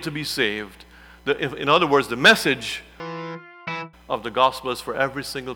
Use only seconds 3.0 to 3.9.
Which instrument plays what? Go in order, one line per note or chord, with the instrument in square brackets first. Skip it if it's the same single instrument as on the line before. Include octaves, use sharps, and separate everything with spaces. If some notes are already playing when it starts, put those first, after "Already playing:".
Already playing: [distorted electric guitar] E3 [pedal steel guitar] F4
[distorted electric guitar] E3 [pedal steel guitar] E4